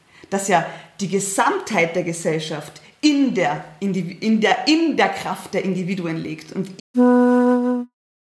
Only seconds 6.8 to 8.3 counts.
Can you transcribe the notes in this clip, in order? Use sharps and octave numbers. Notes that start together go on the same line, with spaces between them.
B3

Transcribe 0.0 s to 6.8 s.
dass ja die Gesamtheit der Gesellschaft in der, in, der, in der Kraft der Individuen liegt und